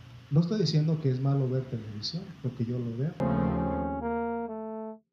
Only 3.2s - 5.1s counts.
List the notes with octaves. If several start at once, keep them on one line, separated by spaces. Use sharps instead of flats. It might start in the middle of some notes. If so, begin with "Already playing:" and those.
Already playing: D#2 C#3 F3 A3 C4 C#4
C#4
A#3
A3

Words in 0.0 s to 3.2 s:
No estoy diciendo que es malo ver televisión, porque yo lo veo.